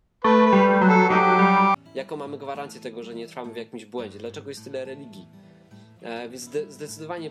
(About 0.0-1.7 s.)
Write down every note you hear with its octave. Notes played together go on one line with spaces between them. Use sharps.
A3 B4
B4
G3
F#3
A4
F#3 D#4 G4
G3